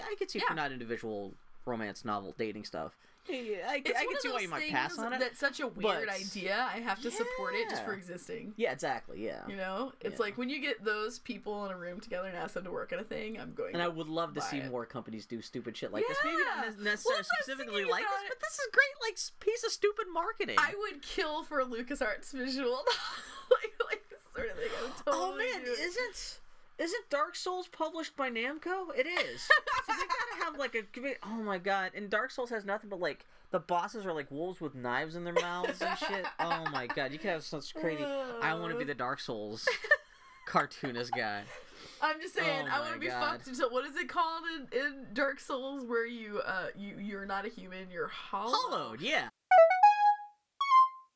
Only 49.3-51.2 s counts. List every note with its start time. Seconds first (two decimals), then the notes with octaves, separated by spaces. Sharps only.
49.51 F#5
49.58 E5
49.70 F#5
49.83 G#5
50.61 C#6
50.71 C6